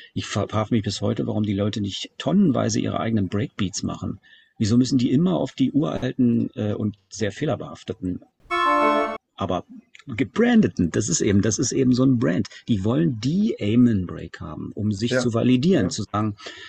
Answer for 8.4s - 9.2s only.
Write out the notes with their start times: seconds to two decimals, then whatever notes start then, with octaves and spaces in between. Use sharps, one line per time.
8.50 F4 C#6 E6
8.65 D4
8.81 A3
8.95 A3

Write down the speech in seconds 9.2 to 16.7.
aber gebrandeten. Das ist eben, das ist eben so ein Brand. Die wollen die Amen Break haben, um sich Ja. zu validieren, Ja. zu sagen,